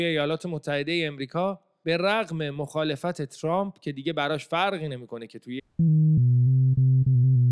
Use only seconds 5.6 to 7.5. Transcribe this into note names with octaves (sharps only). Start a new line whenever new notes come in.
E3
D#3
B2
C3
C3
C3
B2
C3
B2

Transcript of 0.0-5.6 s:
ایالات متحده امریکا به رغم مخالفت ترامپ که دیگه براش فرقی نمی‌کنه که توی